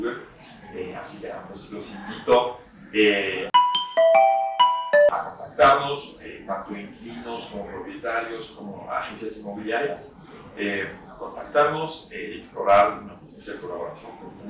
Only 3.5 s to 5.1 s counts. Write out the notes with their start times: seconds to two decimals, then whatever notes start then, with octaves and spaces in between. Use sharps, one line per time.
3.54 B5
3.75 G7
3.97 E5
4.15 G5
4.60 B5
4.93 D5